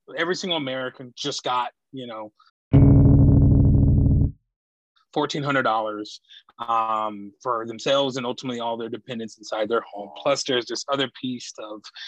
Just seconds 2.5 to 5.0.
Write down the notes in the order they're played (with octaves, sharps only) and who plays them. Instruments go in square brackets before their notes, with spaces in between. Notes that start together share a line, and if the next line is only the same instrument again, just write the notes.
[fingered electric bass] D#1 G#1 C#3